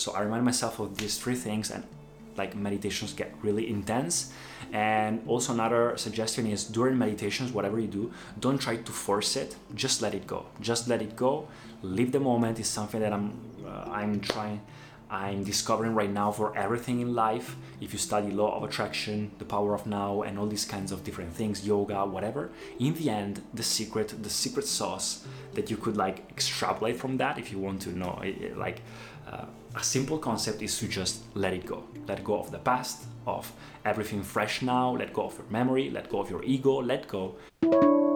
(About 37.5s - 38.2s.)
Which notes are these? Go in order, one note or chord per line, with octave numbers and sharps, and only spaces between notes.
E4
C#5
D4